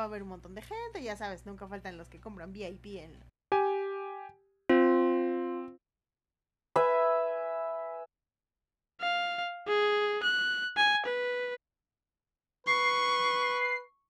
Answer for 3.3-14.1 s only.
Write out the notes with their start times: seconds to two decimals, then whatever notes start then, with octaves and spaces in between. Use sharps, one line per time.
3.52 G4 G#5
4.69 C4 F4
6.76 B4 E5 G#5 B5
9.01 F5
9.68 G#4
10.23 F#6
10.77 G#5
11.06 B4
12.67 B4 C#6 C7